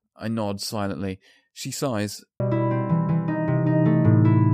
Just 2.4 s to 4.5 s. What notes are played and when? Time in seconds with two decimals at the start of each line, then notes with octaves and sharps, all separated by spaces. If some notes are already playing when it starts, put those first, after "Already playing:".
Already playing: B2 G3
2.51 E4
2.71 C4
2.89 E3
3.09 E3
3.28 D#4
3.48 C3
3.66 D#4
3.85 A3
4.05 A2
4.25 E4